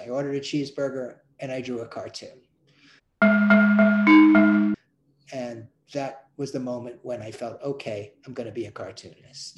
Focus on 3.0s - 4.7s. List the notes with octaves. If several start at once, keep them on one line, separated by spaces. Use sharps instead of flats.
G#3
G#3
G#3
D#4
G#3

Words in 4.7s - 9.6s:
And that was the moment when I felt, okay, I'm going to be a cartoonist.